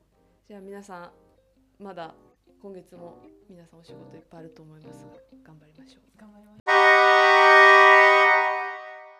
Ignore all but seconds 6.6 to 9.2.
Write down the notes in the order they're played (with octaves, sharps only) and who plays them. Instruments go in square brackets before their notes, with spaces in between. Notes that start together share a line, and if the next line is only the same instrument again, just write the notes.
[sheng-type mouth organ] G4 D#5 F#5 A#5 B5 C#6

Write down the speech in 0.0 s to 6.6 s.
じゃあ皆さんまだ今月も皆さんお仕事いっぱいあると思いますが頑張りましょう。頑張ります。